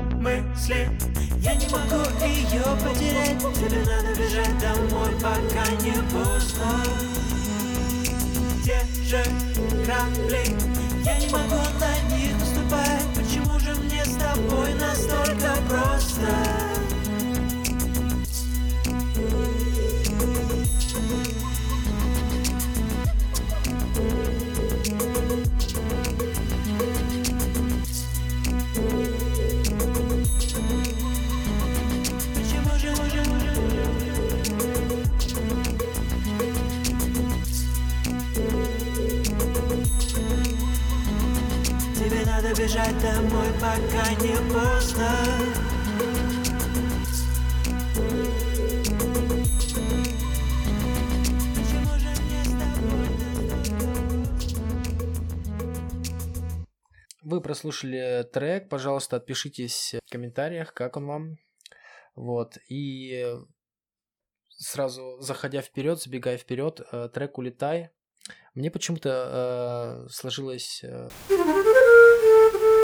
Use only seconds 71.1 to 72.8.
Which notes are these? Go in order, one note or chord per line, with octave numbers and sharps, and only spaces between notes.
G4
F4
D#4
G4
A4
C5
A#4
A4
G4
A4